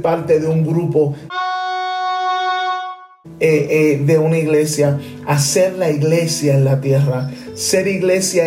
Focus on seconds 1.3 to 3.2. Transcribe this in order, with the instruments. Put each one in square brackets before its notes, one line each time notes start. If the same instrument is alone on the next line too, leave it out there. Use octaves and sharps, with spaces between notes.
[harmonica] F#5 C#6